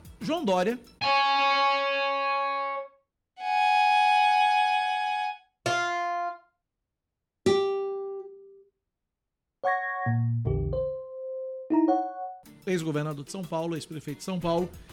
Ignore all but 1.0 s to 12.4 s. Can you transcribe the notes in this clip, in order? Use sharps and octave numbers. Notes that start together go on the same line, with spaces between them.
C#5 G#5
F#5 G#5
F4
G4
C#5 F#5 C#6 G#6 A#6
A#2
A#1 E2 D3 G4
C5
D#4 E4 A#5
C#5 F#5